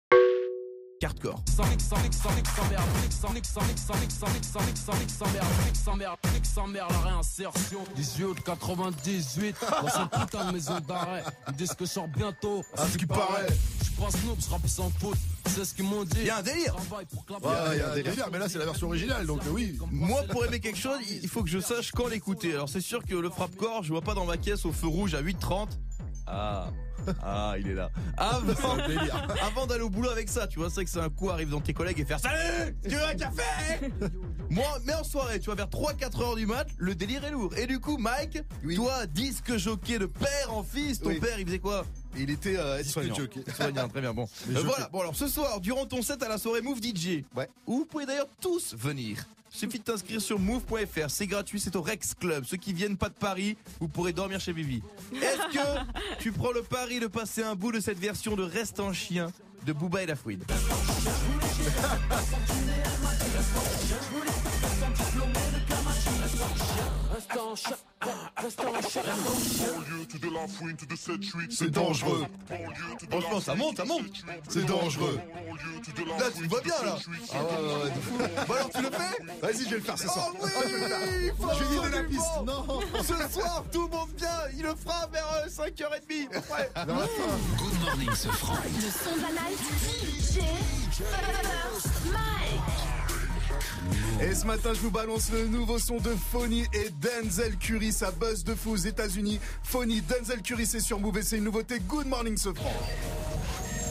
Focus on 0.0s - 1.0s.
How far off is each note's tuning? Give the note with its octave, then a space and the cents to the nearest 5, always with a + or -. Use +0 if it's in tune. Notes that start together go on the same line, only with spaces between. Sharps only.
F#4 +15 B4 +0